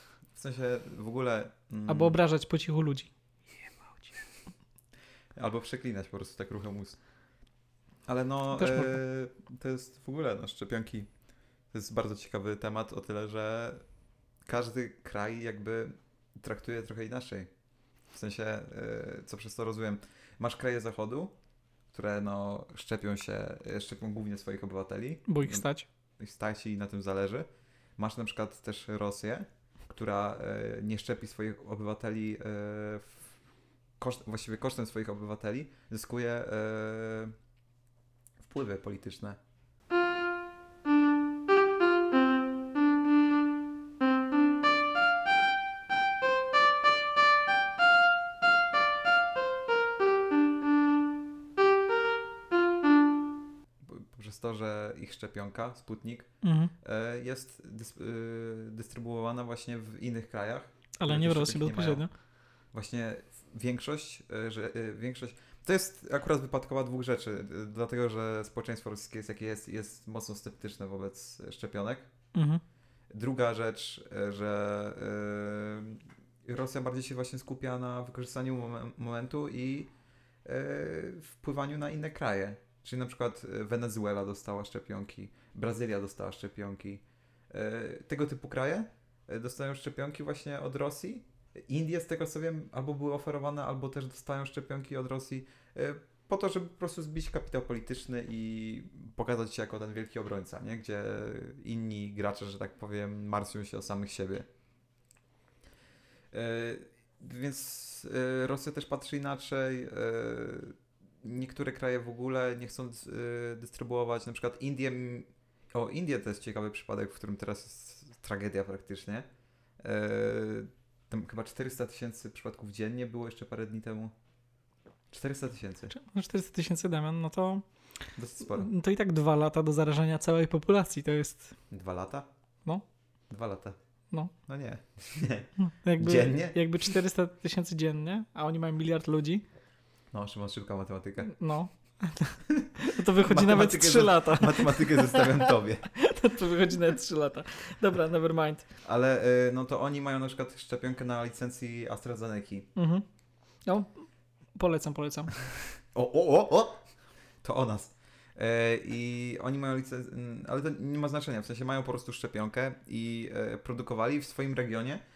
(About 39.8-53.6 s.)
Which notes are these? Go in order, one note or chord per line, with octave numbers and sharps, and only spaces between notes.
F4
D4
G4
F4
C4
D4
D4
C4
D4
D5
F5
G5
G5
C5
D5
D5
D5
G5
F5
F5
D5
F5
C5
A#4
G4
D4
D4
G4
A#4
F4
D4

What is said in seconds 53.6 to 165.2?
Poprzez to, że ich szczepionka, Sputnik, Mhm. e, jest dys, e, dystrybuowana właśnie w innych krajach. Ale nie w Rosji bezpośrednio. Właśnie większość, e, że większość. To jest akurat wypadkowa dwóch rzeczy, dlatego że społeczeństwo rosyjskie jest jakie jest, jest mocno sceptyczne wobec szczepionek. Mhm. Druga rzecz, że Rosja bardziej się właśnie skupia na wykorzystaniu momen- momentu i wpływaniu na inne kraje. Czyli na przykład e, Wenezuela dostała szczepionki, Brazylia dostała szczepionki. E, Tego typu kraje e, dostają szczepionki właśnie od Rosji. Indie, z tego co wiem, albo były oferowane, albo też dostają szczepionki od Rosji e, po to, żeby po prostu zbić kapitał polityczny i pokazać się jako ten wielki obrońca, nie? gdzie inni gracze, że tak powiem, martwią się o samych siebie. Więc e, Rosja też patrzy inaczej. e, Niektóre kraje w ogóle nie chcą e, dystrybuować, na przykład Indie. O, Indie to jest ciekawy przypadek, w którym teraz jest tragedia praktycznie. Tam chyba 400 tysięcy przypadków dziennie było jeszcze parę dni temu. 400 tysięcy, Czy- no 400 tysięcy Damian, no to, dosyć sporo. to i tak dwa lata do zarażenia całej populacji, to jest, Dwa lata? No. Dwa lata. No, No nie. Nie. jakby, Dziennie? jakby 400 tysięcy dziennie, a oni mają miliard ludzi, No, Szymon, szybka matematyka. no, no to wychodzi nawet Matematykę 3 ze- lata. Matematykę zostawiam tobie. To wychodzi nawet 3 lata. Dobra, never mind. Ale y, no to oni mają na przykład szczepionkę na licencji AstraZeneca. Mhm. No, polecam, polecam. O, o, o, o! To o nas. E, I oni mają licencję, ale to nie ma znaczenia, w sensie mają po prostu szczepionkę i e, produkowali w swoim regionie.